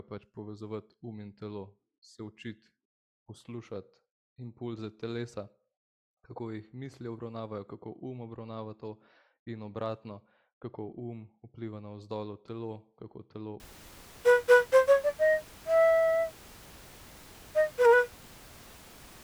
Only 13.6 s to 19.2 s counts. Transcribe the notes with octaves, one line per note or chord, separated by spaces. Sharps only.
B4
B4
C5
C#5
D5
D#5
E5
D#5
B4
A#4
B4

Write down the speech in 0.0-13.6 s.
pač povezovati um in telo, se učiti poslušati impulze telesa, kako jih misli obravnavajo, kako um obravnava to, in obratno, kako um vpliva na vzdolj telo, kako telo